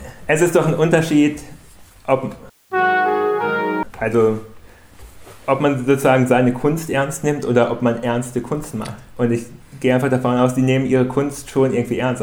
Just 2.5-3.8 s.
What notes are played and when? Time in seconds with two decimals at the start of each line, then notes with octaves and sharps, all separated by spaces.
2.73 G#2 D#3 F#3 F#4
3.06 G#4
3.40 G#2 D#3 F#3 A#4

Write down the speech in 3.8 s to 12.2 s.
also ob man sozusagen seine Kunst ernst nimmt oder ob man ernste Kunst macht. Und ich gehe einfach davon aus, die nehmen ihre Kunst schon irgendwie ernst.